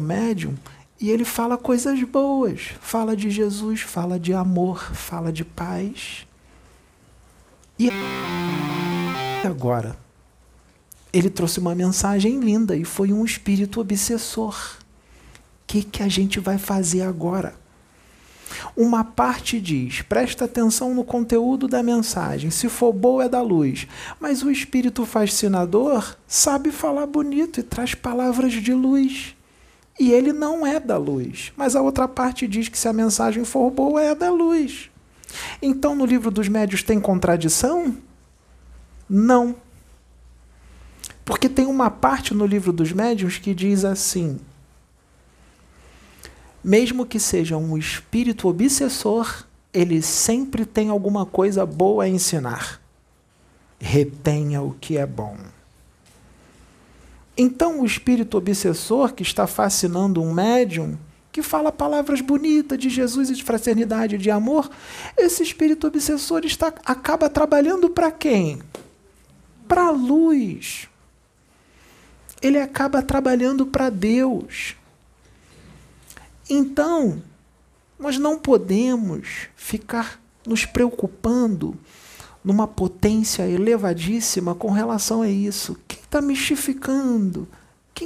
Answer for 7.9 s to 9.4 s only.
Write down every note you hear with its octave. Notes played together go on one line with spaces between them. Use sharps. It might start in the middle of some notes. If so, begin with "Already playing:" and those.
Already playing: G3
C4
F3
D3
F3
C4
G4